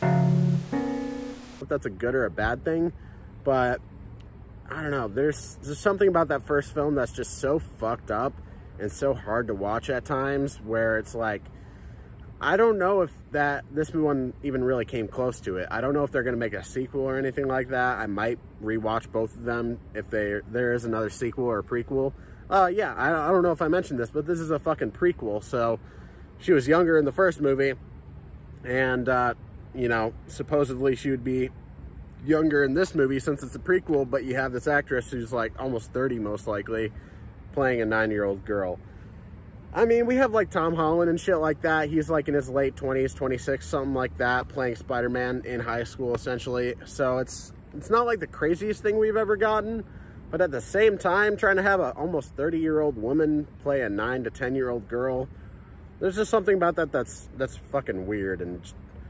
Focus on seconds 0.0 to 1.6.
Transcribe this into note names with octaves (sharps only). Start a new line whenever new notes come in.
C#3 F3 F#4 E5 F5 A#5
B3 C#4 A#4